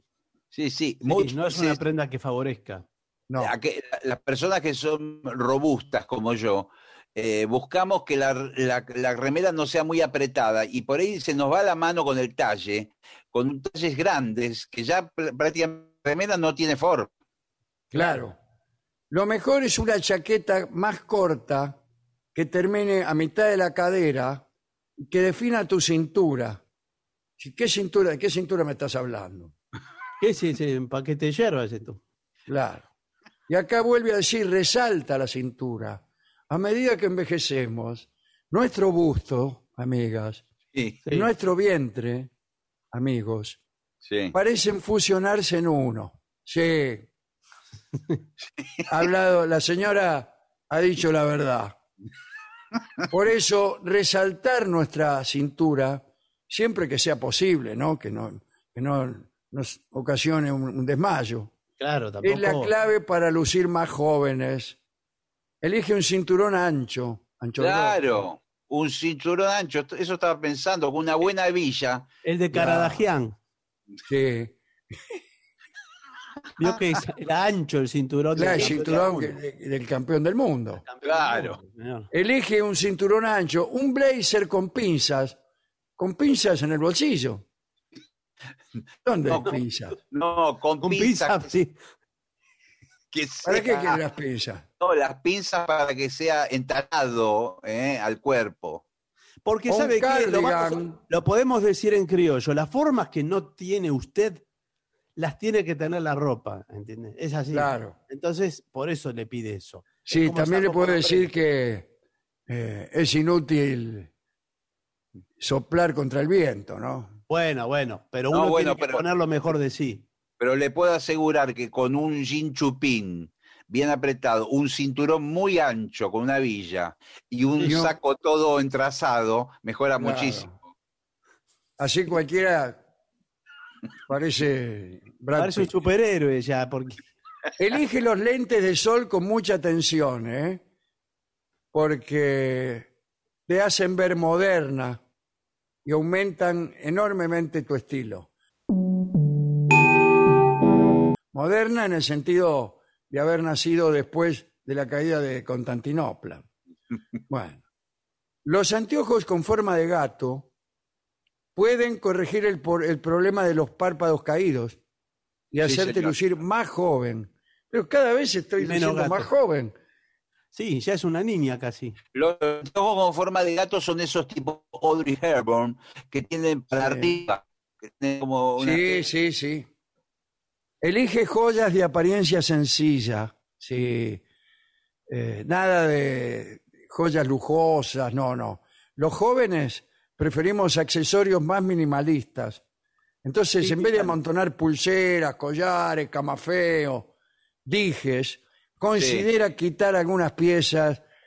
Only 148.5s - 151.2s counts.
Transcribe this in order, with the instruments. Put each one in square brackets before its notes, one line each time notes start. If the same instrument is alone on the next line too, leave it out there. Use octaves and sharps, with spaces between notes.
[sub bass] F#3
D3
[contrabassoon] E2 [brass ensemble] G4 [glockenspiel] A5 D#7
[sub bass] C#3
[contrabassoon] E2 [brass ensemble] G3